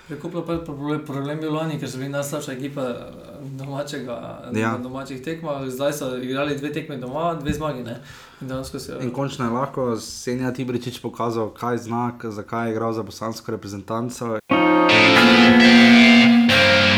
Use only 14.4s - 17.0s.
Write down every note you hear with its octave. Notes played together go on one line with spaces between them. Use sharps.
F3 C#4 D#4
A2
A#3 B3 G#4 F6
E5 G5
G2 A#3 C5